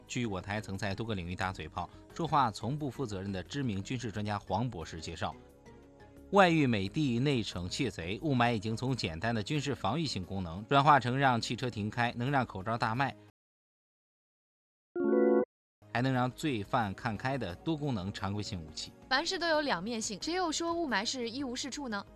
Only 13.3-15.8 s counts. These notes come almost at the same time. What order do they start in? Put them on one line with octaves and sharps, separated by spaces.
F4 C#4 A3 F#4 B4